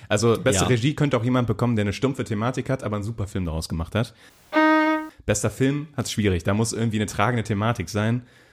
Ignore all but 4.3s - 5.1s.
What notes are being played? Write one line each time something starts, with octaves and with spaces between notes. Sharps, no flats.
D#4